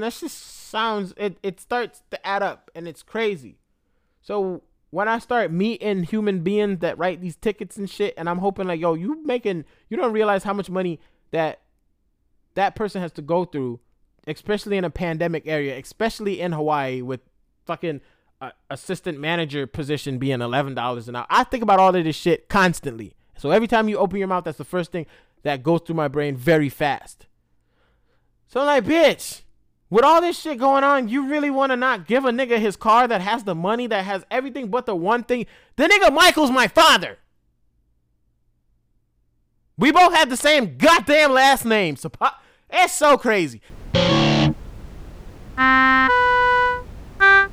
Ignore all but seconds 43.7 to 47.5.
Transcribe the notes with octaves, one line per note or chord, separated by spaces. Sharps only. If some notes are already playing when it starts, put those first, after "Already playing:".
F3 G#4 C5 C#5
D2 E4 C#5
D#4
C4
B4
G4